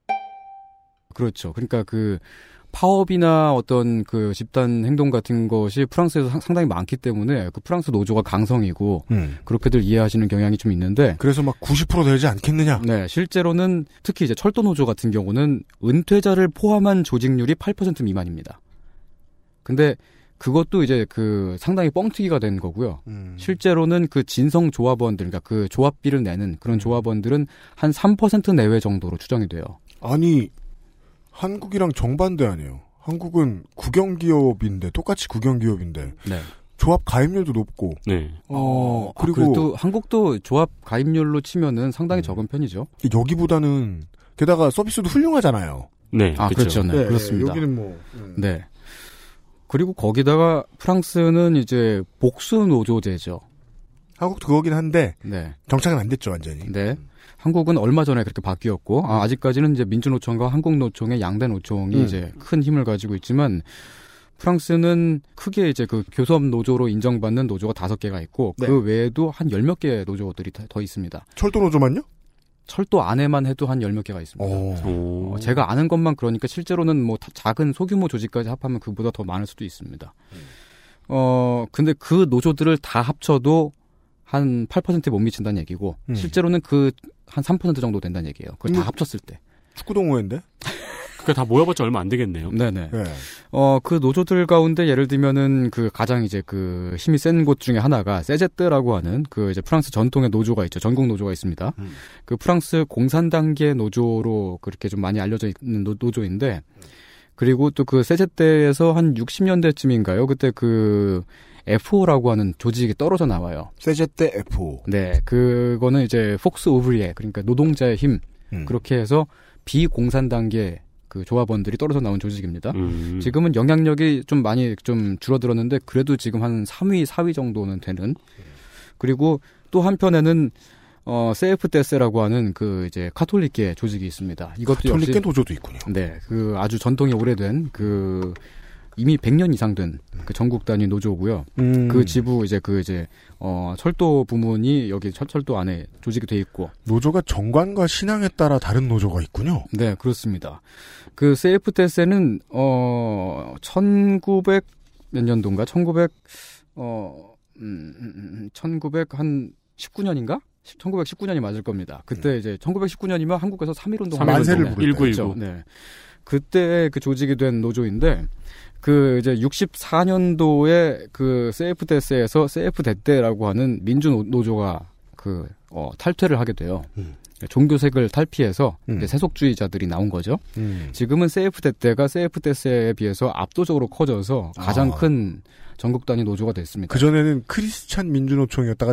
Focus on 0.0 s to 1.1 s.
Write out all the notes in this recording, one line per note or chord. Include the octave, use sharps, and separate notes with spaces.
G5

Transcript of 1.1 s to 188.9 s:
그렇죠. 그러니까 그 파업이나 어떤 그 집단 행동 같은 것이 프랑스에서 상- 상당히 많기 때문에 그 프랑스 노조가 강성이고 음. 그렇게들 이해하시는 경향이 좀 있는데 그래서 막90% 되지 않겠느냐? 네, 실제로는 특히 이제 철도 노조 같은 경우는 은퇴자를 포함한 조직률이 8% 미만입니다. 근데 그것도 이제 그 상당히 뻥튀기가 된 거고요. 음. 실제로는 그 진성 조합원들, 그러니까 그 조합비를 내는 그런 조합원들은 한3% 내외 정도로 추정이 돼요. 아니 한국이랑 정반대 아니에요. 한국은 국영기업인데 똑같이 국영기업인데 네. 조합 가입률도 높고 네. 어, 아, 그리고 그래도 한국도 조합 가입률로 치면은 상당히 적은 편이죠. 여기보다는 게다가 서비스도 훌륭하잖아요. 네. 아, 그렇죠. 네, 그렇습니다. 여기는 뭐 음. 네. 그리고 거기다가 프랑스는 이제 복수 노조제죠. 한국도 그거긴 한데 네. 정착은 안 됐죠 완전히. 네. 한국은 얼마 전에 그렇게 바뀌었고 아, 아직까지는 이제 민주노총과 한국노총의 양대 노총이 음. 이제 큰 힘을 가지고 있지만 프랑스는 크게 이제 그 교섭 노조로 인정받는 노조가 다섯 개가 있고 네. 그 외에도 한열몇개 노조들이 더- 더 있습니다. 철도 노조만요? 철도 안에만 해도 한열몇 개가 있습니다. 오. 어, 제가 아는 것만 그러니까 실제로는 뭐 다- 작은 소규모 조직까지 합하면 그보다 더 많을 수도 있습니다. 어, 근데 그 노조들을 다 합쳐도 한 8%에 못 미친다는 얘기고, 음. 실제로는 그한3% 정도 된다는 얘기예요. 그걸 다 음. 합쳤을 때. 축구 동호회인데. 그러니까 다 모여봤자 얼마 안 되겠네요. 네네. 네. 어, 그 노조들 가운데 예를 들면은 그 가장 이제 그 힘이 센곳 중에 하나가 세제뜨라고 하는 그 이제 프랑스 전통의 노조가 있죠. 전국 노조가 있습니다. 음. 그 프랑스 공산당계 노조로 그렇게 좀 많이 알려져 있는 노, 노조인데 그리고 또그 CGT에서 한 60년대쯤인가요? 그때 그 FO라고 하는 조직이 떨어져 나와요. CGT F. 네, 그거는 이제 Force Ouvrière 그러니까 노동자의 힘 음. 그렇게 해서 비공산당계 그 조합원들이 떨어져 나온 조직입니다. 음. 지금은 영향력이 좀 많이 좀 줄어들었는데 그래도 지금 한 3위, 4위 정도는 되는. 그리고 또 한편에는 어 세프데스라고 하는 그 이제 카톨릭계 조직이 있습니다. 이것도 카톨릭계 역시 노조도 있군요. 네, 그 아주 전통이 오래된 그 이미 100년 이상 된그 전국 단위 노조고요. 음. 그 지부 이제 그 이제 어 철도 부문이 여기 철, 철도 안에 조직이 돼 있고 노조가 정관과 신앙에 따라 다른 노조가 있군요. 네, 그렇습니다. 그 세이프테스는 어1900몇 년도인가? 1900 어, 음, 음, 음, 1900한 19년인가? 1919년이 맞을 겁니다. 그때 이제 1919년이면 한국에서 3.1 운동 만세를 부를 때였죠. 네. 그때 그 조직이 된 노조인데 그 이제 64년도에 그 CFTC에서 CFDT라고 하는 민주 노- 노조가 그 어, 탈퇴를 하게 돼요. 음. 종교색을 탈피해서 음. 이제 세속주의자들이 나온 거죠. 음. 지금은 CFDT가 CFTC에 비해서 압도적으로 커져서 가장 아. 큰 전국 단위 노조가 됐습니다. 그 전에는 크리스찬 민주노총이었다가